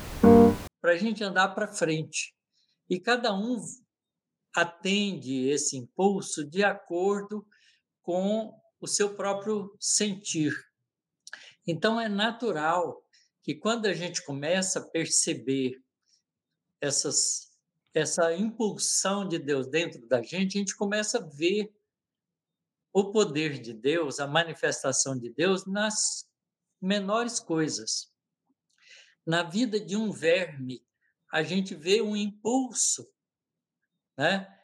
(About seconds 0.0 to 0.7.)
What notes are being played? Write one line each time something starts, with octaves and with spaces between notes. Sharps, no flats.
G2 A#3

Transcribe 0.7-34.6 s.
para a gente andar para frente. E cada um atende esse impulso de acordo com o seu próprio sentir. Então, é natural que quando a gente começa a perceber essas, essa impulsão de Deus dentro da gente, a gente começa a ver o poder de Deus, a manifestação de Deus nas menores coisas. Na vida de um verme, a gente vê um impulso né,